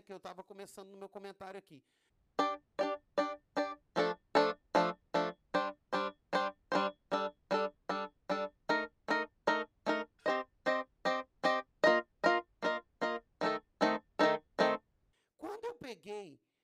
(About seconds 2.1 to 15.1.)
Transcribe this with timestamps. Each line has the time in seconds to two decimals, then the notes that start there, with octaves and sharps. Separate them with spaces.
2.39 D4 G4 D5
2.79 D4 G4 D5
3.18 D4 G4 D5
3.57 D4 G4 D5
3.96 F3 A3 D4 A4
4.35 F3 A3 D4 A4
4.75 F3 A3 D4 A4
5.14 F3 A3 D4 A4
5.54 G3 D4 G4 C5
5.93 G3 D4 G4 C5
6.33 G3 D4 G4 C5
6.72 G3 D4 G4 C5
7.12 G3 D4 A4
7.51 G3 D4 A4
7.89 G3 D4 A4
8.29 G3 D4 A4
8.69 A3 D#4 A#4
9.08 A3 D#4 A#4
9.47 A3 D#4 A#4
9.86 A3 D#4 A#4
10.26 C4 G4 C5 D#5
10.66 C4 G4 C5 D#5
11.05 C4 G4 C5 D#5
11.44 C4 G4 C5 D#5
11.84 A#3 F4 A#4 D#5
12.24 A#3 F4 A#4 D#5
12.63 A#3 F4 A#4 D#5
13.01 A#3 F4 A#4 D#5
13.41 D#3 A3 C4 D#4 A4
13.81 D#3 A3 C4 D#4 A4
14.19 D#3 A3 C4 D#4 A4
14.59 D#3 A3 C4 D#4 A4